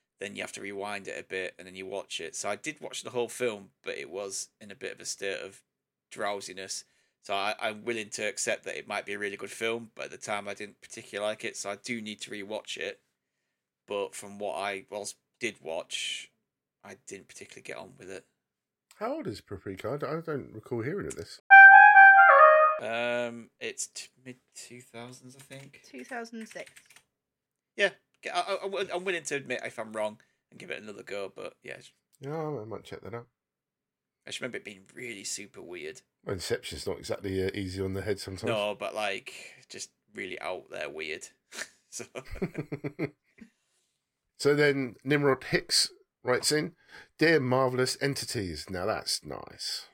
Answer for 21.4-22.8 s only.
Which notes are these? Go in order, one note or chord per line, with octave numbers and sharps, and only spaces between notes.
G5
G#5
G5
F5
C#5
D#5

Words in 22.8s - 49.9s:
Um, it's t- mid two thousands, I think. 2006. Yeah, I, I, I'm willing to admit if I'm wrong and give it another go. But yeah, Yeah, I might check that out. I just remember it being really super weird. Well, Inception's not exactly uh, easy on the head sometimes. No, but like just really out there weird. so So then Nimrod Hicks writes in, Dear Marvellous Entities. Now that's nice.